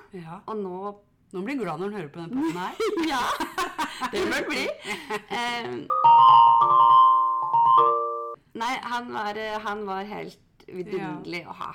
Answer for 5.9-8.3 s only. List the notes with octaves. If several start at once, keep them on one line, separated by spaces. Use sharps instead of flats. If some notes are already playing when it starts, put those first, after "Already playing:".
Already playing: C5 D6 D#6
A#5
C6
A5
A#5
A5
F4 A4 D5 D6
C6
A#5
C6
A5
A#5
C6
F4 A#4 D5 D6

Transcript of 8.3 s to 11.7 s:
nei, han var, han var helt vidunderlig å ha.